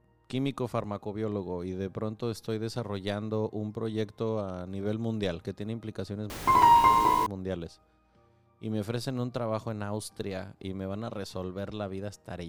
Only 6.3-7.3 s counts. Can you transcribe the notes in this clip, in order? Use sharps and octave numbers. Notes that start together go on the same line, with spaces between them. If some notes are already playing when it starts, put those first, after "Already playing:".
C6
B5
A#5
C6
B5